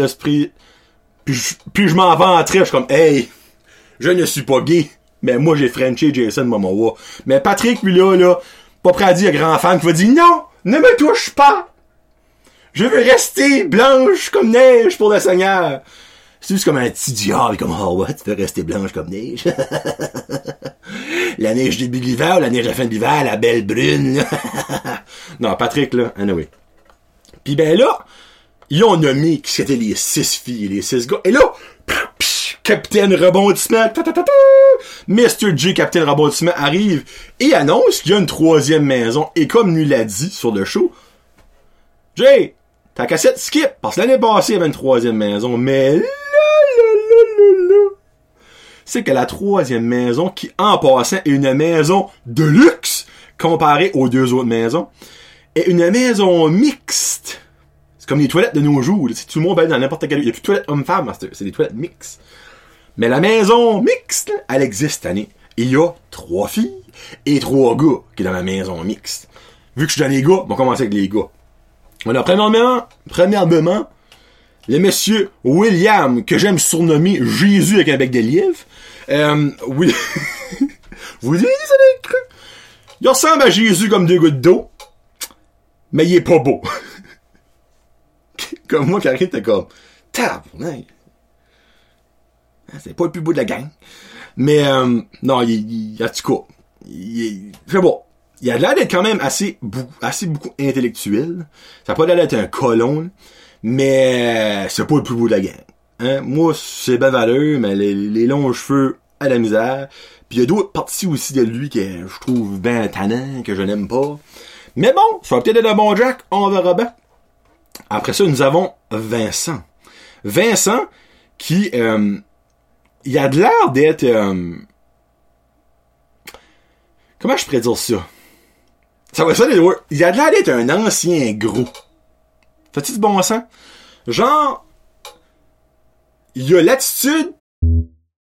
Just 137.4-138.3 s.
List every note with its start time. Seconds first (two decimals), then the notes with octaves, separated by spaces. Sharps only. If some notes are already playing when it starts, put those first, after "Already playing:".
137.62 E2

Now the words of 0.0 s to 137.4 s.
l'esprit. Puis je, puis je m'en vanterais, je suis comme, hey, je ne suis pas gay. Mais moi, j'ai Frenché Jason Momoa. Mais Patrick, lui, là, là, pas prêt à dire grand fan qui va dire, non, ne me touche pas. Je veux rester blanche comme neige pour le Seigneur. C'est juste comme un petit diable, comme, oh, ouais, tu veux rester blanche comme neige. la neige début de l'hiver ou la neige à la fin de l'hiver, la belle brune, non, Patrick, là, anyway. Puis ben là, ils ont nommé qui c'était les six filles les six gars. Et là, Capitaine Rebondissement, Mr. J, Capitaine Rebondissement arrive et annonce qu'il y a une troisième maison. Et comme nous l'a dit sur le show, Jay, ta cassette skip, parce que l'année passée, il y avait une troisième maison, mais là, là, là, là, là, c'est que la troisième maison, qui en passant est une maison de luxe, comparée aux deux autres maisons, est une maison mixte. C'est comme les toilettes de nos jours. Si tout le monde va dans n'importe quel... Il n'y a plus de toilettes homme-femme, c'est des toilettes mixtes. Mais la maison mixte, elle existe cette année. Il y a trois filles et trois gars qui sont dans la maison mixte. Vu que je suis dans les gars, on va commencer avec les gars. On premièrement, premièrement, le monsieur William, que j'aime surnommer Jésus avec un bec de lièvre. Euh, oui. Vous dites? Il ressemble à Jésus comme deux gouttes d'eau, mais il est pas beau. comme moi, Karine, t'es comme, tabarnak. C'est pas le plus beau de la gang. Mais, euh, non, il, il, en tout cas, il, c'est bon. Il a l'air d'être quand même assez, assez beaucoup intellectuel. Ça a pas l'air d'être un colon, mais c'est pas le plus beau de la gang. Hein? Moi, c'est ben valeur, mais les, longs cheveux à la misère. Puis il y a d'autres parties aussi de lui que je trouve ben tannant, que je n'aime pas. Mais bon, ça va peut-être être un bon Jack, on verra bien. Après ça, nous avons Vincent. Vincent, qui, euh, il a de l'air d'être... Euh, comment je pourrais dire ça? Ça va ça, Il a de l'air d'être un ancien gros. Fais-tu du bon sens? Genre, il a l'attitude,